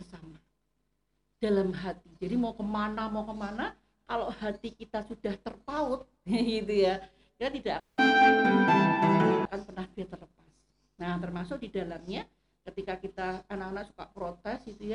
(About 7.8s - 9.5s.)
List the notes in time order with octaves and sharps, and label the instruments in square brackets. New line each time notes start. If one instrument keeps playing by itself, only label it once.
[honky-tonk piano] A3 C4 [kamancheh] G5
[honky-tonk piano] A3 C4
G3 B3
[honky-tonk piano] E3 G3 [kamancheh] A5
[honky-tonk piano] E3 G3
F#3 A3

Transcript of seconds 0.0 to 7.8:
bersama dalam hati. Jadi mau ke mana mau ke mana, kalau hati kita sudah terpaut gitu ya, kita tidak